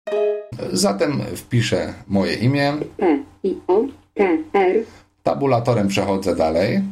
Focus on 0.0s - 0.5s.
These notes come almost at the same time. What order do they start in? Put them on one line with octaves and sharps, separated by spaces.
D#5 G#4 E5